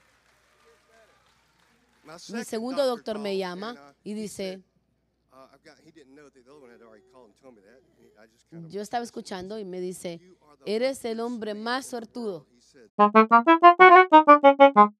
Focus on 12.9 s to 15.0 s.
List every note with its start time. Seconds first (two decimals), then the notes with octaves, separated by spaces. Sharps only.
12.99 G#3
13.15 A3
13.32 A#3
13.47 E4
13.63 F4
13.80 F#4
13.90 F4
13.96 F#4
14.13 D#4
14.28 D4
14.44 C#4
14.60 C#4
14.77 G#3